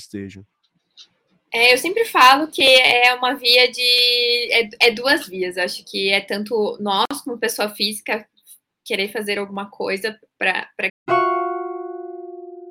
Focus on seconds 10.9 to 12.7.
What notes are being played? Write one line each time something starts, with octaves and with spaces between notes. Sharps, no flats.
F4 F#4 F5 F#5 C#6